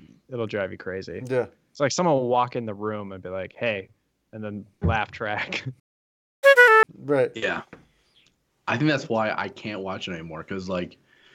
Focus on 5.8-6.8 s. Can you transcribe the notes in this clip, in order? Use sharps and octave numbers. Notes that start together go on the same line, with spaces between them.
C#5
B4
A4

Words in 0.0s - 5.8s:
it'll drive you crazy. yeah, It's like someone will walk in the room and be like, "Hey," and then laugh track.